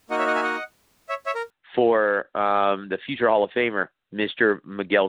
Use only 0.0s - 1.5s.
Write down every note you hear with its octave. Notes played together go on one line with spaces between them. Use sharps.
A#3 D#4 F#4 D#5 F#5
C#5 E5
D#5 F#5
E5 G#5
D#5 F#5
C#5 E5
C#5 E5
A#4